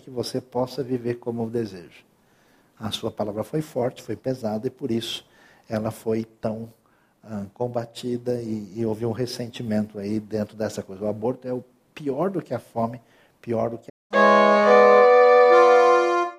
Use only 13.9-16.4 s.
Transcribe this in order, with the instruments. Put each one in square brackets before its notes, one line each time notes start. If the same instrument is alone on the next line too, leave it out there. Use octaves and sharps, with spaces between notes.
[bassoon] E3 [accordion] G#3 [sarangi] C#5
[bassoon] B3 [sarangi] D5
[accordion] F4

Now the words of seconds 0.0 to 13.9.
que você possa viver como deseja. A sua palavra foi forte, foi pesada e por isso ela foi tão ah, combatida e, e houve um ressentimento aí dentro dessa coisa. O aborto é o pior do que a fome, pior do que